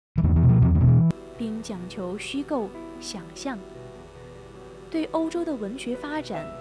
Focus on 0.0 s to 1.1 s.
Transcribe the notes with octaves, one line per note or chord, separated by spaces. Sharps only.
E3
E2 D3
E3
B2
F3
E2 F3
D3
B2
E3